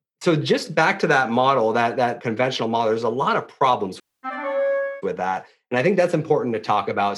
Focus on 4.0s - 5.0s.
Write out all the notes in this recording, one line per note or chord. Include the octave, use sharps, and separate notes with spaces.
C4
D5
D4
C#5